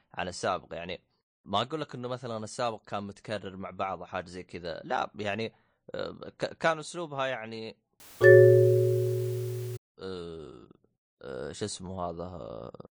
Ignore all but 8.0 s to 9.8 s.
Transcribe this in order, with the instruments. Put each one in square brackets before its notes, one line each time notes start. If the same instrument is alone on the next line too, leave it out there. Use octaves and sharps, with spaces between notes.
[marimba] A#2 F#4 G#4 C#5 A6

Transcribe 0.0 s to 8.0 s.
عن السابق. يعني ما أقول لك إنه مثلا السابق كان متكرر مع بعض حاجة زي كذا. لا يعني آه، كان أسلوبها يعني